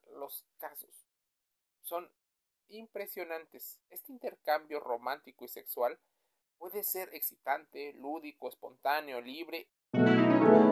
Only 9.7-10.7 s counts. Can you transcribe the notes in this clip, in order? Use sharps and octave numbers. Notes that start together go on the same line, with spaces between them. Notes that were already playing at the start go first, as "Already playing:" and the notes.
B2 F#3 A3 F#4
E4
D#4
C#4
A3 B3 E4 G#4 B4